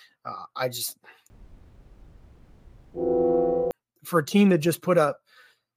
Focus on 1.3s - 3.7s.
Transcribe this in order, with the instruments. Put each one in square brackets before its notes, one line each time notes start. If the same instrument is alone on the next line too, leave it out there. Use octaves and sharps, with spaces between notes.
[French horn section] F2 E3 C4 F4 F#4 B4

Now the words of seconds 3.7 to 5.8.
for a team that just put up